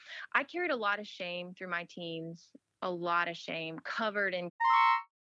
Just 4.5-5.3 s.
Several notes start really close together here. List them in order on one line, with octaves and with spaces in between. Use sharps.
A#5 C6 E6 C#6